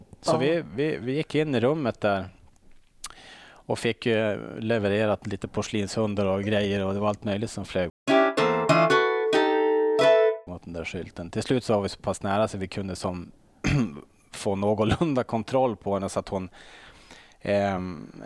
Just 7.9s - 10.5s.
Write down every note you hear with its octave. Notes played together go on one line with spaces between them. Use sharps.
C#4 D4 E4 F#4 G4
E2 A#3 A4 C5
E3 A3 D4 F4 D#5
F#4 A4 B4
D#4 G4 A4
A4 B4 E5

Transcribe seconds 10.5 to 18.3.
mot den där skylten. Till slut så var vi så pass nära så vi kunde som få någorlunda kontroll på henne så att hon ehm,